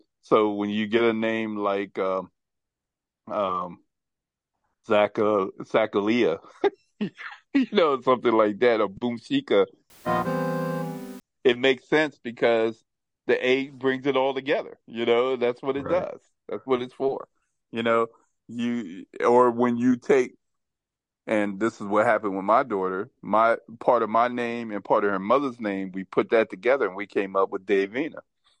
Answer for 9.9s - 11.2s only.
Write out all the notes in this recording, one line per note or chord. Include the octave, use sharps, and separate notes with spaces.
A#1 D#2 F3 B3 F4 D#5
E3 G3 B3 C4 C5